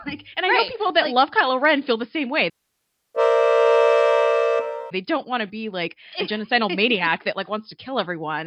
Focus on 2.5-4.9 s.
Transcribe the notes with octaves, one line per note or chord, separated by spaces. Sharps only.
A#4 C5 D5 E5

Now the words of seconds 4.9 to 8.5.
They don't want to be like a genocidal maniac that like wants to kill everyone